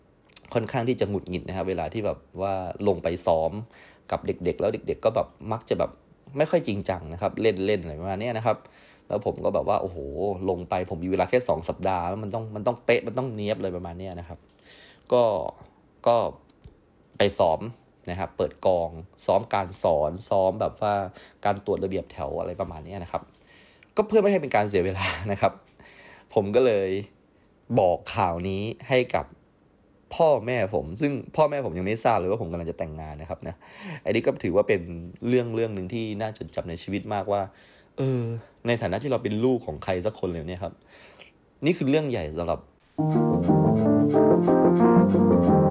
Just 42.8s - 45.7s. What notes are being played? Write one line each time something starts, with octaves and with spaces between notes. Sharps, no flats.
D#3
A#3 F4
F2
D#3 G3
A2
A3
D4
D3
A3 D#4 G4
F3
C4 D#4 G4
F3
A#3 F4
G2
F3 A#3
F2
D#3 G3 C4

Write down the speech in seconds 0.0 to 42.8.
ค่อนข้างที่จะหงุดหงิดนะครับ เวลาที่แบบว่าลงไปซ้อมกับเด็ก ๆ แล้วเด็ก ๆ ก็แบบมักจะแบบไม่ค่อยจริงจังนะครับ เล่นๆอะไรประมาณนี้นะครับแล้วผมก็แบบว่าโอ้โหลงไปผมมีเวลาแค่สองสัปดาห์มันต้องมันต้องเป๊ะมันต้องเนี้ยบเลยประมาณนี้นะครับก็ก็ไปซ้อมนะครับ เปิดกองซ้อมการสอนซ้อมแบบว่าการตรวจระเบียบแถวอะไรประมาณนี้นะครับก็เพื่อไม่ให้เป็นการเสียเวลานะครับผมก็เลยบอกข่าวนี้ให้กับพ่อแม่ผม ซึ่งพ่อแม่ผมยังไม่ทราบเลยว่าผมกำลังจะแต่งงานนะครับนะไอันนี้ก็ถือว่าเป็นเรื่องเรื่องหนึ่งที่น่าจดจำในชีวิตมากว่าเออในฐานะที่เราเป็นลูกของใครสักคนเลยเนี่ยครับนี่คือเรื่องใหญ่สำหรับ